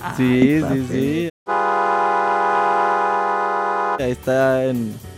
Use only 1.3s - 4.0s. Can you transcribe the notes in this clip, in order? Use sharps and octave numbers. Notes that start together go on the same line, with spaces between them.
G3 F4 G#4 B4